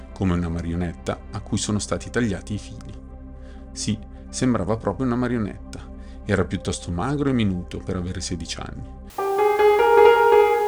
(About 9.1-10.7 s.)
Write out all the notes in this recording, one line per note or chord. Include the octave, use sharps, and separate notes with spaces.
G4
G#4
G#4
A#4
G#4
A#4
G#4